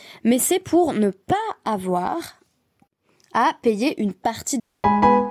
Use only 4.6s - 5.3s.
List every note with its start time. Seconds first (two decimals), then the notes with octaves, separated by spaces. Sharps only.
4.84 G#3 G#5 B5
5.02 B3 G#5 B5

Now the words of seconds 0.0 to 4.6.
mais c'est pour ne pas avoir à payer une partie